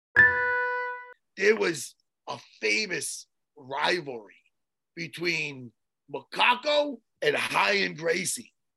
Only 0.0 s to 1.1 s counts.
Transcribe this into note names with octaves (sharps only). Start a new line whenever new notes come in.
B4 G#6 A6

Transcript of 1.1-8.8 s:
there was a famous rivalry between Macaco and Ryan Gracie,